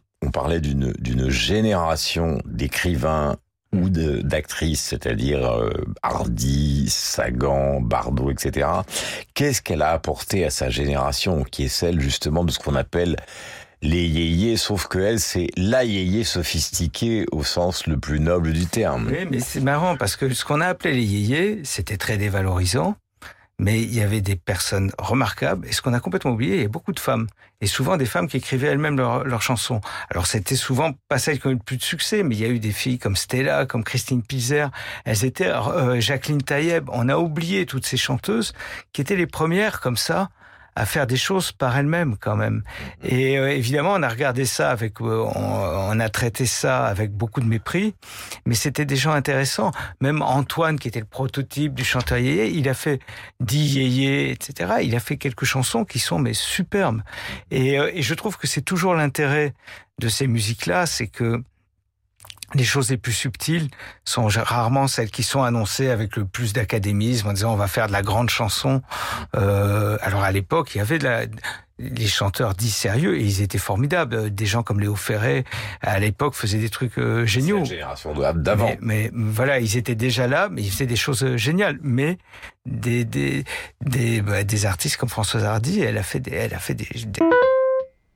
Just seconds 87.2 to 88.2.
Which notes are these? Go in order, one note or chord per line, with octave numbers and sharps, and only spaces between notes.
E4
B4
C5